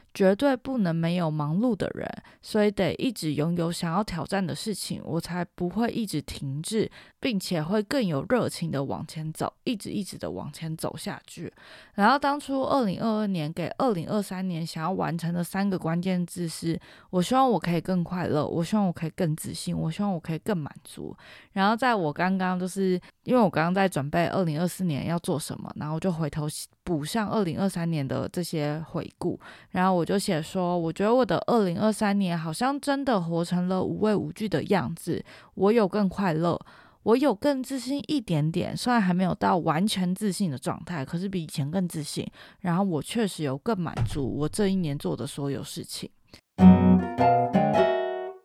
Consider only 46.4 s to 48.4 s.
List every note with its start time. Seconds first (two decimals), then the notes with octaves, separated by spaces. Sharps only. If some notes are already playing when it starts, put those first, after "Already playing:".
46.58 F#2 B2 F3 F#3 G#3
46.99 F4 A#4
47.18 B2 F#4 A#4 F5 A5
47.53 D3 G#3 C#5 D5 G5
47.73 F#4 A#4 C#5 D#5 E5 G#5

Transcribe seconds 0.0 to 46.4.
绝对不能没有忙碌的人，所以得一直拥有想要挑战的事情，我才不会一直停滞，并且会更有热情的往前走，一直一直的往前走下去。然后当初二零二二年给二零二三年想要完成的三个关键字是：我希望我可以更快乐，我希望我可以更自信，我希望我可以更满足。然后在我刚刚就是因为我刚刚在准备二零二四年要做什么，然后就回头补上二零二三年的这些回顾，然后我就写说，我觉得我的二零二三年好像真的活成了无畏无惧的样子。我有更快乐，我有更自信一点点，虽然还没有到完全自信的状态，可是比以前更自信。然后我确实有更满足我这一年做的所有事情。